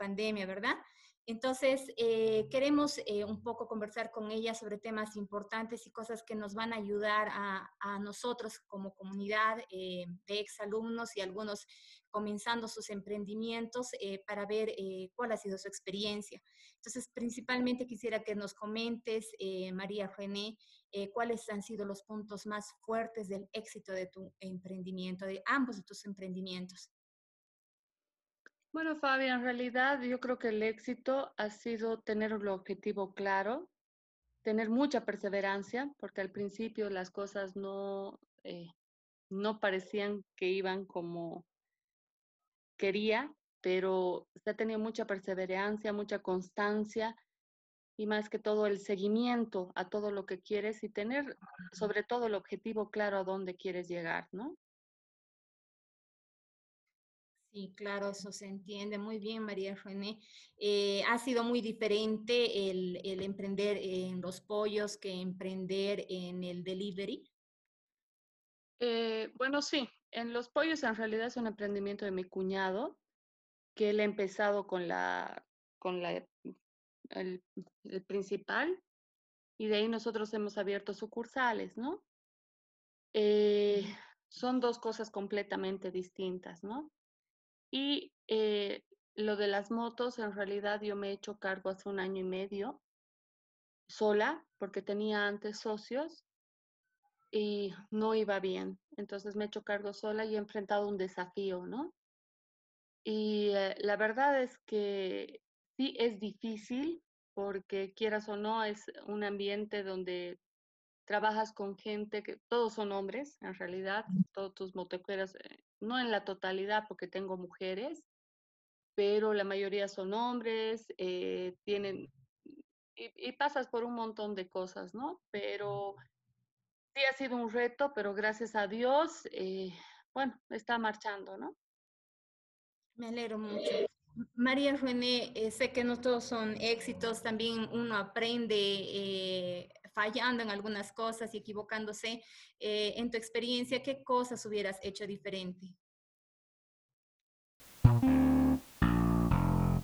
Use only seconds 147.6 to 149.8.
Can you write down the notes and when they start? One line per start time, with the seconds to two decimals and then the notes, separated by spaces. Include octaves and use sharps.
147.84 A#2
148.02 D2 C4
148.81 A#1
149.31 F1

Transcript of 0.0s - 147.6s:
pandemia, ¿verdad? Entonces, eh, queremos eh, un poco conversar con ella sobre temas importantes y cosas que nos van a ayudar a, nosotros como comunidad eh, de exalumnos y algunos comenzando sus emprendimientos para ver cuál ha sido su experiencia. Entonces, principalmente quisiera que nos comentes, María René, cuáles han sido los puntos más fuertes del éxito de tu emprendimiento, de ambos de tus emprendimientos. Bueno, Fabi, en realidad yo creo que el éxito ha sido tener un objetivo claro, tener mucha perseverancia, porque al principio las cosas no, eh, no parecían que iban como quería, pero se ha tenido mucha perseverancia, mucha constancia y más que todo el seguimiento a todo lo que quieres y tener sobre todo el objetivo claro a dónde quieres llegar, ¿no? Sí, claro, eso se entiende muy bien, María René. Eh, ha sido muy diferente el, emprender en los pollos que emprender en el delivery. Eh, bueno, sí, en los pollos en realidad es un emprendimiento de mi cuñado, que él ha empezado con la, con la, el, principal, y de ahí nosotros hemos abierto sucursales, ¿no? Eh, son dos cosas completamente distintas, ¿no? Y eh, lo de las motos, en realidad yo me he hecho cargo hace un año y medio sola, porque tenía antes socios y no iba bien. Entonces me he hecho cargo sola y he enfrentado un desafío, ¿no? Y eh, la verdad es que sí es difícil, porque quieras o no, es un ambiente donde trabajas con gente que todos son hombres, en realidad, todos tus motoqueros, eh, no en la totalidad porque tengo mujeres, pero la mayoría son hombres, eh, tienen, y, pasas por un montón de cosas, ¿no? Pero sí ha sido un reto, pero gracias a Dios, eh, bueno, está marchando, ¿no? Me alegro mucho. María René, eh, sé que no todos son éxitos, también uno aprende eh, fallando en algunas cosas y equivocándose. Eh, en tu experiencia, ¿qué cosas hubieras hecho diferente?